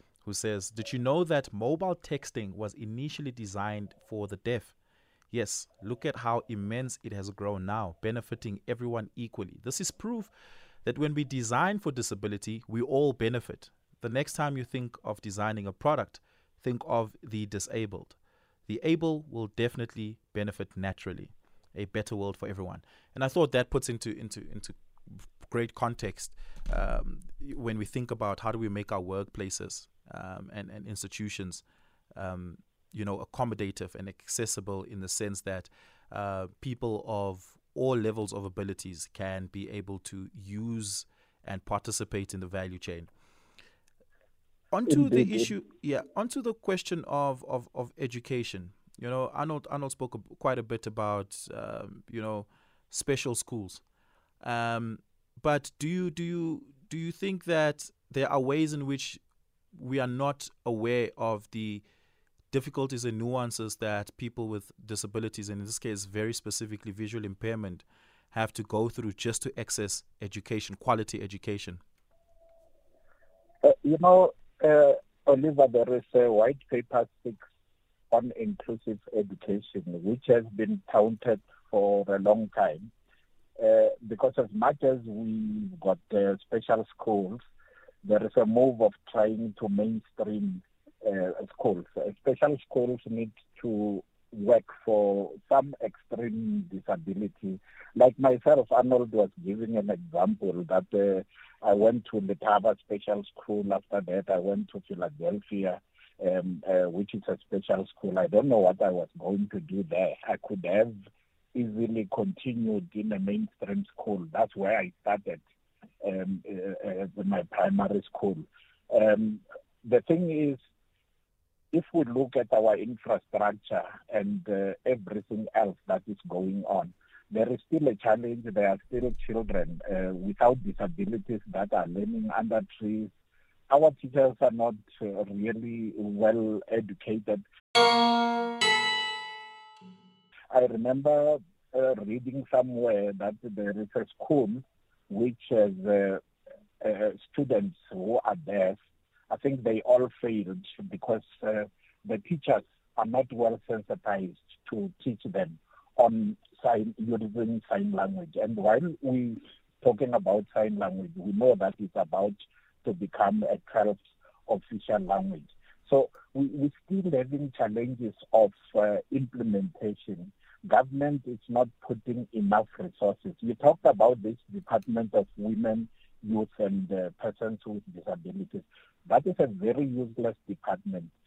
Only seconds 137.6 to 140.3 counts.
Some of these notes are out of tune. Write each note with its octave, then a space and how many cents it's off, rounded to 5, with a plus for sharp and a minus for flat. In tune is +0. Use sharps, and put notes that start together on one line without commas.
A#3 +15 C#6 +0
A4 -25 B5 +0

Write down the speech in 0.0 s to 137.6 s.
who says, Did you know that mobile texting was initially designed for the deaf? Yes, look at how immense it has grown now, benefiting everyone equally. This is proof that when we design for disability, we all benefit. The next time you think of designing a product, think of the disabled. The able will definitely benefit naturally. A better world for everyone. And I thought that puts into into into great context um, when we think about how do we make our workplaces um, and, and institutions um, you know accommodative and accessible in the sense that uh, people of all levels of abilities can be able to use and participate in the value chain. Onto Indeed. the issue yeah onto the question of, of, of education. You know arnold arnold spoke quite a bit about um, you know special schools. Um, but do you do you do you think that there are ways in which we are not aware of the difficulties and nuances that people with disabilities, and in this case, very specifically visual impairment, have to go through just to access education, quality education? Uh, you know, uh, Oliver, there is a white paper six on inclusive education, which has been counted for a long time. Uh, because as much as we've got uh, special schools, there is a move of trying to mainstream uh, schools. Special schools need to work for some extreme disability. Like myself, Arnold was giving an example that uh, I went to Letaba Special School. After that, I went to Philadelphia, um, uh, which is a special school. I don't know what I was going to do there. I could have easily continued in a mainstream school. That's where I started um, uh, uh, my primary school. Um, the thing is, if we look at our infrastructure and uh, everything else that is going on, there is still a challenge. There are still children uh, without disabilities that are learning under trees. Our teachers are not uh, really well educated.